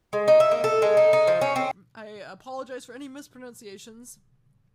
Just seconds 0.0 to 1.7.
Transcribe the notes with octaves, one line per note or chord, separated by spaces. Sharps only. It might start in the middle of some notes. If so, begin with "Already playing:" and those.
G#3
D#4
E5
A#3
A4
G#3
D#4
D#4
F3
C#4
C4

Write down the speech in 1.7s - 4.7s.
I apologize for any mispronunciations.